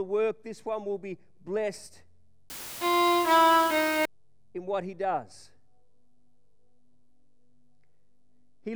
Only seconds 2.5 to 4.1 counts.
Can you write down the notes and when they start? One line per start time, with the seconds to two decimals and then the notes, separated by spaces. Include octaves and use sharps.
2.82 F4
3.27 E4
3.73 D#4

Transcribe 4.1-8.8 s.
in what he does. He